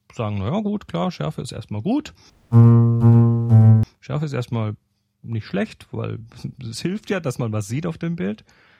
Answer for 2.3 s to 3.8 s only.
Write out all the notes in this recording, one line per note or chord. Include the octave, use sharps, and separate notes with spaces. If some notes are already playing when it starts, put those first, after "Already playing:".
A#2
A#2
A2